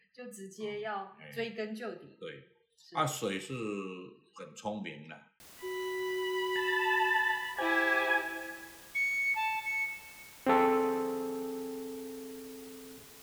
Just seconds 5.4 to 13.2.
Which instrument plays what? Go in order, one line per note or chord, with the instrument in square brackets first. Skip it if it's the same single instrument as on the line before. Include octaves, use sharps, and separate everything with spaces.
[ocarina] F#4 [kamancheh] B5
[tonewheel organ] A5
[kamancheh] E4 G4 [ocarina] C5 [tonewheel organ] G#5
[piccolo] C#7
A5
C#7
[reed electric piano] C4 G#4 A4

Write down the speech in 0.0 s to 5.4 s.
就直接要追根究底。对。是啊，水是很聪明的，